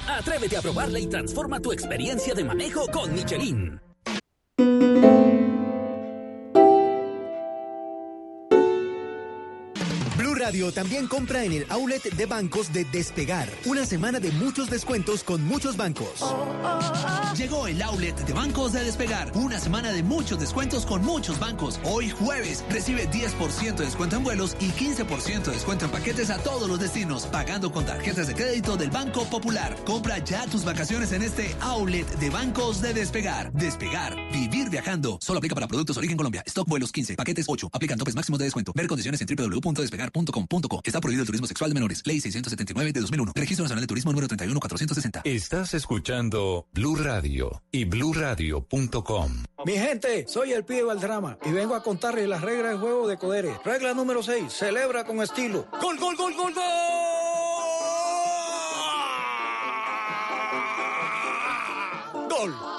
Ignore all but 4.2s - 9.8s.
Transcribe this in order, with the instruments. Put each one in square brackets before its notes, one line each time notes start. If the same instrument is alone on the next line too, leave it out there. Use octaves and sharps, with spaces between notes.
[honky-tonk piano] B3
B3
B3
A3 C4
E4 G4
F#4 A4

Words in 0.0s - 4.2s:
Atrévete a probarla y transforma tu experiencia de manejo con Michelin.